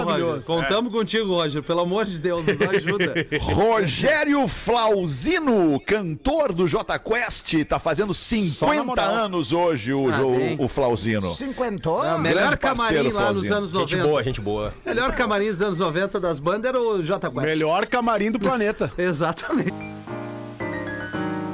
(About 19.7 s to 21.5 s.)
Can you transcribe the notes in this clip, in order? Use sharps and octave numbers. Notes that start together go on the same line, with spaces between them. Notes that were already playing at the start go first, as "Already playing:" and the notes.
Already playing: G#2 D#3 G#3
D7
A#2 G#3 D4
G#2 F3 G#3 D4 B6
A#6
G#6
F#6
G#2 D#3 F#3 D4 F#6